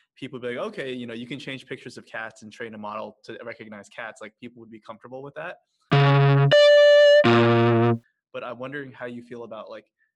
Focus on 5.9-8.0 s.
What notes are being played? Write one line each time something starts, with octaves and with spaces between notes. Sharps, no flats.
C#3
D5
A#2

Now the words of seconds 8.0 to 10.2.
but I'm wondering how you feel about like